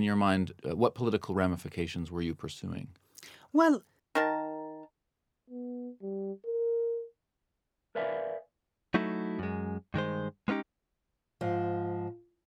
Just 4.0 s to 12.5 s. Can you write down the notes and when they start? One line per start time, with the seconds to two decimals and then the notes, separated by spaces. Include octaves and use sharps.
4.15 D#3 A#4 A5
5.50 B3
6.01 G3
6.46 A#4
7.95 A#4 B4 D5 E5 F5 G#5
8.94 F#3 A3 D#4 E4 F#4 A4
9.39 F#2 G#3
9.94 G2 D#3 G#3 C5
10.48 G#3 B3 C#4 D#4 G4
11.41 G#2 F3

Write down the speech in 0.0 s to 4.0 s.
in your mind, uh, what political ramifications were you pursuing? Well,